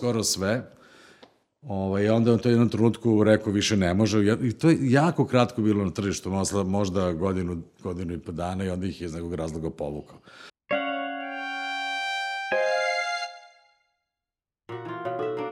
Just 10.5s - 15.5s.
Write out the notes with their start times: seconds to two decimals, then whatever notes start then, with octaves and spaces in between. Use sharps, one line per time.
10.71 C#4 C#5 D5 F5 F#5
11.23 G5
12.52 C5 D#5 F5 G#5 C7
14.69 A#2 F#4
14.85 E3 F4
15.05 B2 C#5 F5
15.19 D#4 F#4 A4 E5
15.37 A#3 D4